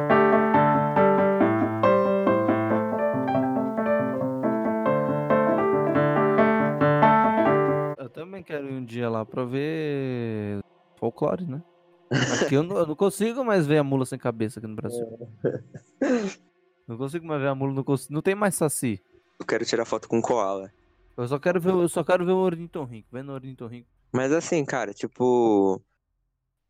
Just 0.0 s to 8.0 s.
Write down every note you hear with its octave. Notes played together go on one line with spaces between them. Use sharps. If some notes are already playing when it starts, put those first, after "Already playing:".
Already playing: D3
A3 G4
A3
D3 A4
D3
G3 A4
G3
A2
A2
G3 C5
G3
A2 C5
A2
A3 C5
A3
D5
C3
G5
C3 E5
G5
A3 E5
A3
D5
C3
C5
C3
A3 E4
A3
D3 C5
D3
A3 C5
A3 E4
G4
D3
E4
D3
A3 G4
A3
D3
D3
A3 A4
A3
E4
D3 G4
D3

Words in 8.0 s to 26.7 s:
Eu também quero ir um dia lá pra ver folclore, né? Aqui eu não, eu não consigo mais ver a mula sem cabeça aqui no Brasil. Não consigo mais ver a mula, não, consigo, não tem mais saci. Eu quero tirar foto com koala. Eu só quero ver, eu só quero ver o ornitorrinco, vendo o ornitorrinco. Mas assim, cara, tipo.